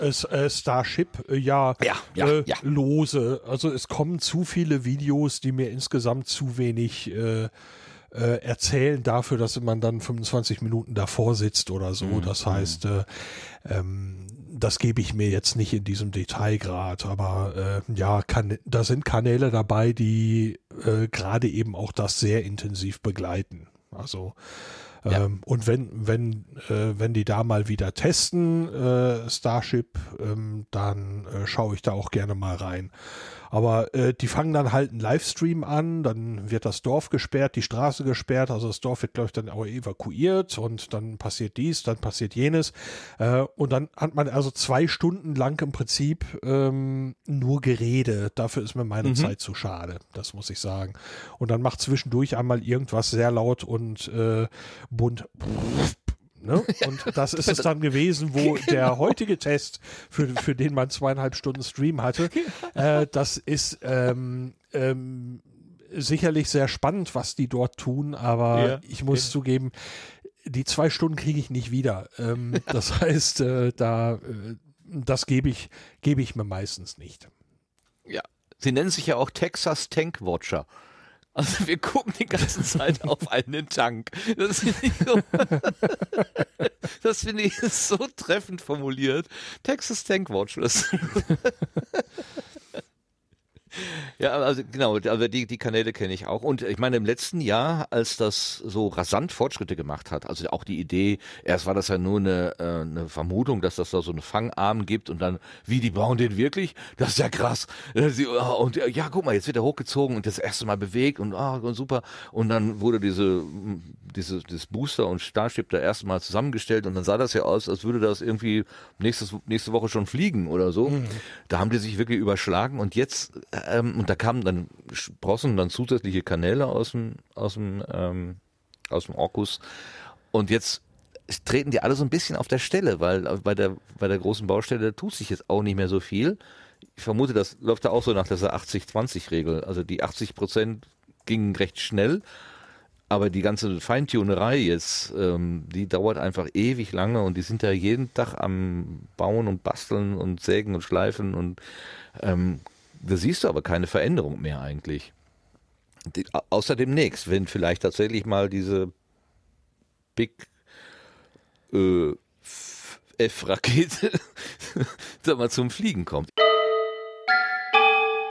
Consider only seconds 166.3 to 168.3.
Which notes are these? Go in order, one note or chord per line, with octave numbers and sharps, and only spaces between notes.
A4 D#5 E5 D#6
F#5 F6 G#6 A6 B6
A4 G5 G#5 D6 G#6 D#7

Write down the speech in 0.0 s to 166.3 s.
meinst äh, äh, Starship, äh, ja, Ja, ja, äh, ja. lose. Also es kommen zu viele Videos, die mir insgesamt zu wenig äh, äh, erzählen dafür, dass man dann 25 Minuten davor sitzt oder so. Mhm. Das heißt, äh, ähm, das gebe ich mir jetzt nicht in diesem Detailgrad, aber äh, ja, kann, da sind Kanäle dabei, die äh, gerade eben auch das sehr intensiv begleiten. Also Ja. ähm, und wenn wenn äh, wenn die da mal wieder testen äh, Starship, ähm, dann äh, schaue ich da auch gerne mal rein. Aber äh, die fangen dann halt einen Livestream an, dann wird das Dorf gesperrt, die Straße gesperrt, also das Dorf wird glaube ich dann auch evakuiert und dann passiert dies, dann passiert jenes äh, und dann hat man also zwei Stunden lang im Prinzip ähm, nur Gerede. Dafür ist mir meine Zeit zu schade, das muss ich sagen. Und dann macht zwischendurch einmal irgendwas sehr laut und äh, bunt. Ne? Und das ist es dann gewesen, wo der heutige Test, für, für den man zweieinhalb Stunden Stream hatte, äh, das ist ähm, ähm, sicherlich sehr spannend, was die dort tun, aber Ja. ich muss zugeben, die zwei Stunden kriege ich nicht wieder. Ähm, das heißt, äh, da äh, das gebe ich, gebe ich mir meistens nicht. Ja. Sie nennen sich ja auch Texas Tank Watcher. Also wir gucken die ganze Zeit auf einen Tank. Das finde ich so, das finde ich so treffend formuliert. Texas Tank Watcher. Ja, also genau, aber die, die Kanäle kenne ich auch. Und ich meine, im letzten Jahr, als das so rasant Fortschritte gemacht hat, also auch die Idee, erst war das ja nur eine, äh, eine Vermutung, dass das da so einen Fangarm gibt und dann, wie, die bauen den wirklich? Das ist ja krass. Äh, ah, Und äh, ja, guck mal, jetzt wird er hochgezogen und das erste Mal bewegt und, ah, und super. Und dann wurde diese, diese, das Booster und Starship da erste Mal zusammengestellt und dann sah das ja aus, als würde das irgendwie nächstes, nächste Woche schon fliegen oder so. Da haben die sich wirklich überschlagen und jetzt, ähm, und da kamen dann Sprossen, dann zusätzliche Kanäle aus dem, aus dem, ähm, aus dem Orkus und jetzt treten die alle so ein bisschen auf der Stelle, weil bei der, bei der großen Baustelle tut sich jetzt auch nicht mehr so viel. Ich vermute, das läuft da auch so nach dieser 80-20-Regel. Also die 80 Prozent gingen recht schnell, aber die ganze Feintunerei jetzt, ähm, die dauert einfach ewig lange und die sind da jeden Tag am Bauen und Basteln und Sägen und Schleifen und ähm, da siehst du aber keine Veränderung mehr eigentlich. Die, au- außer demnächst, wenn vielleicht tatsächlich mal diese Big äh, F-Rakete sag mal zum Fliegen kommt.